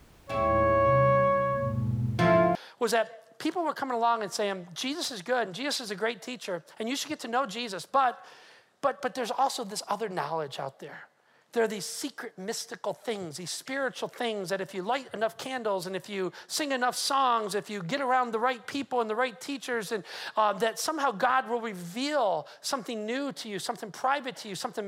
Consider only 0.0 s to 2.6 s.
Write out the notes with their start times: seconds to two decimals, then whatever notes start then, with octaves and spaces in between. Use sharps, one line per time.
0.29 D#2 A2 G#3 C4 E4 C#5
0.88 C3 G3
1.45 D#2 G#2 B2
2.19 C#3 F3 E4 F4 E5